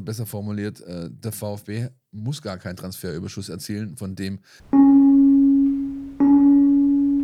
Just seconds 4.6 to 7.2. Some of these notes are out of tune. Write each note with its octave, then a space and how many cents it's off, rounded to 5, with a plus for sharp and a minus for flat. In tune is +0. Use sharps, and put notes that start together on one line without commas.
C#4 -5
C#4 +30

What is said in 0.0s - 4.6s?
besser formuliert, der VfB muss gar keinen Transferüberschuss erzielen, von dem